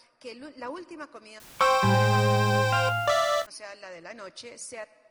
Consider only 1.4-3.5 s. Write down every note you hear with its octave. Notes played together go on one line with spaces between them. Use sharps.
C5 G5 C#6 E6
A2 G3 G#5
G#3
F5
D5 E5